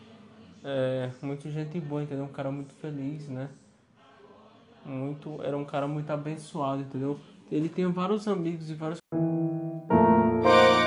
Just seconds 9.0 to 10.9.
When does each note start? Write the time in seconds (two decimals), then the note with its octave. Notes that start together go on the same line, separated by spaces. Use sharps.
9.12 D#3 E3
9.90 F2 A#2 F3 A3 A#4
10.45 A#3 D#4 C5 F#5 D6